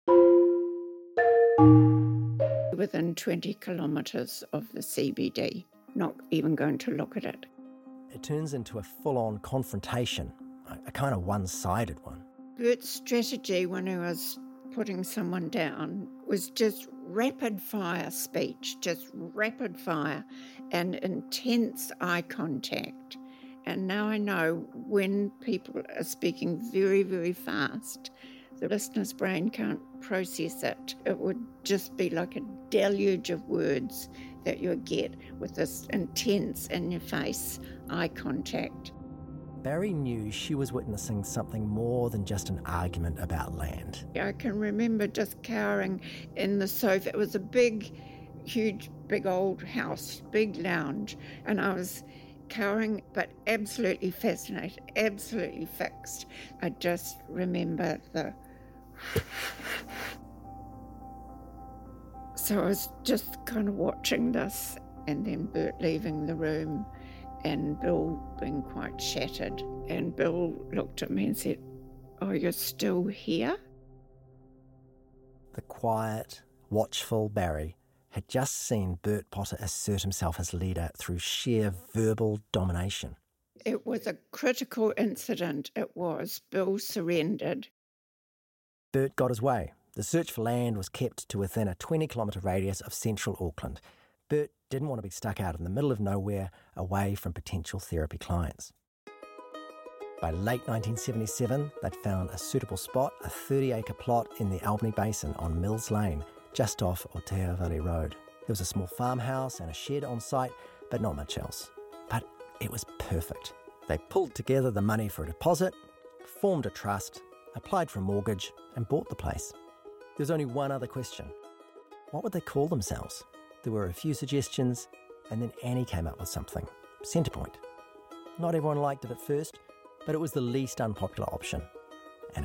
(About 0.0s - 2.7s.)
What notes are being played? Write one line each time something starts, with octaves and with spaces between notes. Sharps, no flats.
F4 C5 B5
A#4 F5 A6
E2 A#2 D#4 G#5
C#5 D#5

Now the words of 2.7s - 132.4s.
within 20 kilometres of the CBD, not even going to look at it. It turns into a full on confrontation, a, kind of one sided one. Bert's strategy when he was putting someone down was just rapid fire speech, just rapid fire and intense eye contact. And now I know when people are speaking very, very fast, the listener's brain can't process it. It would just be like a deluge of words that you get with this intense in your face eye contact. Barry knew she was witnessing something more than just an argument about land. I can remember just cowering in the sofa. It was a big, huge, big old house, big lounge, and I was cowering but absolutely fascinated, absolutely fixed. I just remember the so I was just kind of watching this, and then Bert leaving the room, and Bill being quite shattered. And Bill looked at me and said, Oh, you're still here? The quiet, watchful Barry had just seen Bert Potter assert himself as leader through sheer verbal domination. It was a critical incident, it was. Bill surrendered. Bert got his way. The search for land was kept to within a 20 kilometre radius of central Auckland. Bert didn't want to be stuck out in the middle of nowhere away from potential therapy clients. By late 1977, they'd found a suitable spot, a 30 acre plot in the Albany Basin on Mills Lane, just off Oteha Valley Road. There was a small farmhouse and a shed on site, but not much else. But it was perfect. They pulled together the money for a deposit, formed a trust, applied for a mortgage, and bought the place. There's only one other question what would they call themselves? There were a few suggestions, and then Annie came up with something Centrepoint. Not everyone liked it at first, but it was the least unpopular option, and